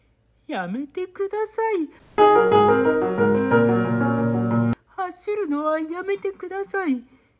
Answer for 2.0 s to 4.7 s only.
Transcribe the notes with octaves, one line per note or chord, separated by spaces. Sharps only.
D#4 G#4
F#3 A#4
G#2 G#4
C4 A#4
D#4 A#4
F#3
G#2 A#4
C4
A#2 A#4
F#3
A#2
C#4
A#2
F#3
A#2